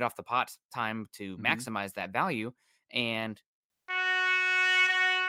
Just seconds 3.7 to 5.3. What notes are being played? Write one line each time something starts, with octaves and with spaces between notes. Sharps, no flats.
F#4
F#4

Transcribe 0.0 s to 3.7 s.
off the pot time to mm-hmm. maximize that value. And